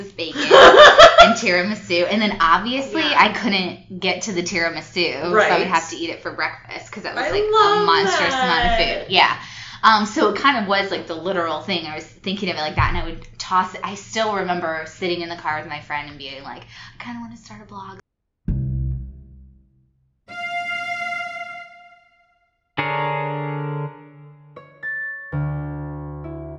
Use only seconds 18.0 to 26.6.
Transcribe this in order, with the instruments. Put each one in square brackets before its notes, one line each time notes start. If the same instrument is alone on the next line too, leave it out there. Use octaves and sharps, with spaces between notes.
[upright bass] C2
[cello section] F5
[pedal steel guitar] D3 D4 G#4 A#4 C#5
[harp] C#5
A6
D2
E4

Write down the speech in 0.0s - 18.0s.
with bacon, and tiramisu. And then obviously Yeah. I couldn't get to the tiramisu, so I would have to eat it for breakfast because that was I like a monstrous amount of food. Yeah. Um, so it kind of was like the literal thing. I was thinking of it like that, and I would toss it. I still remember sitting in the car with my friend and being like, I kind of want to start a blog.